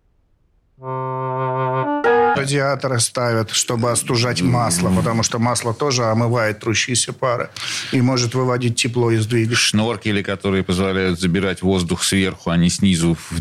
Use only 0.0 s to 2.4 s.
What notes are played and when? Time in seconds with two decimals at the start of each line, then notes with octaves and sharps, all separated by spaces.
0.80 C3
1.84 D4
2.04 B3 A#4 G#5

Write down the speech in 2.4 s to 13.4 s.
радиаторы ставят, чтобы остужать масло, потому что масло тоже омывает трущиеся пары и может выводить тепло из двигателя. шноркели, которые позволяют забирать воздух сверху, а не снизу в